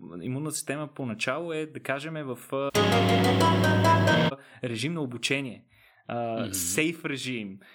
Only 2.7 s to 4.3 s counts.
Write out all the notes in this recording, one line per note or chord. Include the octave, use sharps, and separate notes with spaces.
G#2 F#3 G#3 C#4
A#3
A#3
B3
E4
D#4
E4
C#3 E3 A#3 D#4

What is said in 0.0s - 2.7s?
имунна система поначало е, да кажем, в